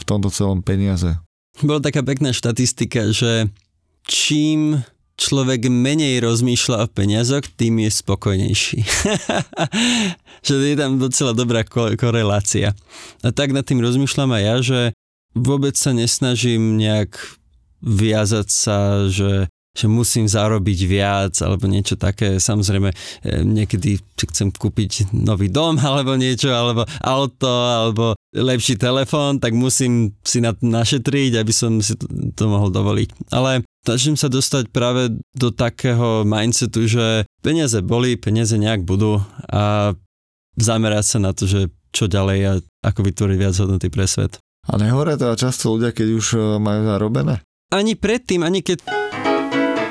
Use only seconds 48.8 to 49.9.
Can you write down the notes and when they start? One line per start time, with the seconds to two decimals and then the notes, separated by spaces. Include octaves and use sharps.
48.87 G#4 F#5
49.12 G#2 B3 C4
49.24 C#4 E4 G#4 A#4 C#5
49.37 C#4
49.51 A3 C#4 E4 B4
49.76 A#2 A3 A#3 D#4 E4 A5